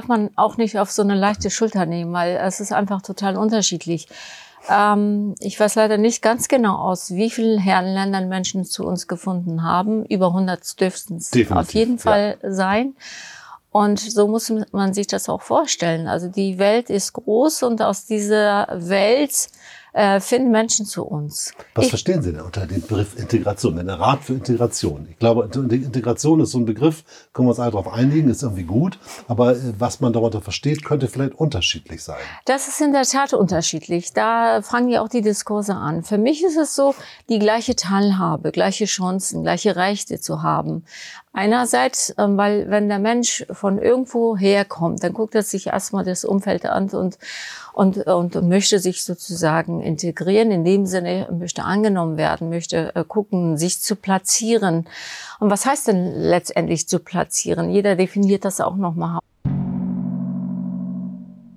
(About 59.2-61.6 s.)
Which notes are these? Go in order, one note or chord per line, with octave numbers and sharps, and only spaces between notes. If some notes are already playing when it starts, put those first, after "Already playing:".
C#3 F#3 A#3 B3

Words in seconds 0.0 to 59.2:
man auch nicht auf so eine leichte Schulter nehmen, weil es ist einfach total unterschiedlich. Ähm, ich weiß leider nicht ganz genau aus, wie vielen Herrenländern Menschen zu uns gefunden haben. Über 100 dürften es auf jeden Fall ja. sein. Und so muss man sich das auch vorstellen. Also die Welt ist groß und aus dieser Welt äh, finden Menschen zu uns. Was ich, verstehen Sie denn unter dem Begriff Integration, der Rat für Integration? Ich glaube, Integration ist so ein Begriff, können wir uns alle darauf einigen, ist irgendwie gut, aber äh, was man darunter versteht, könnte vielleicht unterschiedlich sein. Das ist in der Tat unterschiedlich. Da fangen ja auch die Diskurse an. Für mich ist es so, die gleiche Teilhabe, gleiche Chancen, gleiche Rechte zu haben. Einerseits, ähm, weil wenn der Mensch von irgendwo herkommt, dann guckt er sich erstmal das Umfeld an und, und, und, möchte sich sozusagen integrieren. In dem Sinne möchte angenommen werden, möchte äh, gucken, sich zu platzieren. Und was heißt denn letztendlich zu platzieren? Jeder definiert das auch nochmal